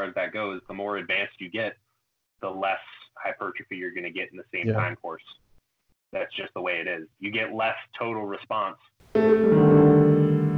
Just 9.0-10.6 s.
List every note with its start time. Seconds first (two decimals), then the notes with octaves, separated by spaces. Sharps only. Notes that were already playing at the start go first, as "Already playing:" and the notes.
9.15 A3
9.29 A3
9.43 G3
9.51 D#3
9.57 D3
9.71 D3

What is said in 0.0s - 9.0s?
as that goes, the more advanced you get, the less hypertrophy you're going to get in the same yeah. time course. That's just the way it is. You get less total response